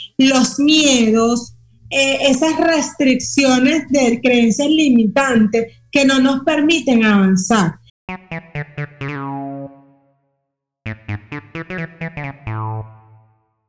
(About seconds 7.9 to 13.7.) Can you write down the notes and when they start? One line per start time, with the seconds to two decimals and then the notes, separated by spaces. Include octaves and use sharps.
8.09 F#3
8.32 E3
8.55 D3
8.78 D3
9.01 C#3
9.08 D3
9.15 C#3
10.86 A2
11.08 G#2
11.32 D3
11.55 E3
11.70 F#3
11.78 E3
12.01 E3
12.17 D3
12.24 C#3
12.47 A2